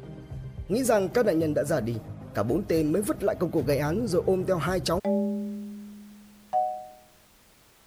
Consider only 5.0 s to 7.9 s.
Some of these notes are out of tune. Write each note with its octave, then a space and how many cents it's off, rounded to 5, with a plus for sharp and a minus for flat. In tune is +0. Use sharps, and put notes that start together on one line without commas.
G#3 +0 G4 +25 D5 +0
D#5 -10 F#5 +0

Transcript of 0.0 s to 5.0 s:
Nghĩ rằng các nạn nhân đã ra đi, Cả bốn tên mới vứt lại công cụ gây án Rồi ôm theo hai cháu